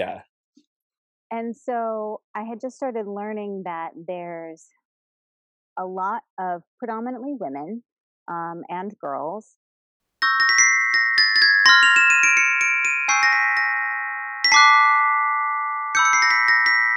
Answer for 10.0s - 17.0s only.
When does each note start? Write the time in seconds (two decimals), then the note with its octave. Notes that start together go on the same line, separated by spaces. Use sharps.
10.22 C#6 E6 G6 A#6
10.40 A#6
10.49 B6
10.58 C7
10.94 A#6
11.18 A6
11.36 A6
11.42 G#6
11.66 C6 F6 A#6
11.83 F7
11.96 E7
12.10 D#7
12.23 D7
12.37 C#7
12.61 D7
12.85 D#7
13.08 G#5 C#6 E6 G6 C7
13.23 A#6
13.33 B6
13.57 A#6
14.44 B6
14.52 A5 D6 F#6 C7
15.95 B5 E6 G6 C#7
16.05 C#7
16.13 C7
16.22 A#6
16.31 B6
16.48 A#6
16.66 B6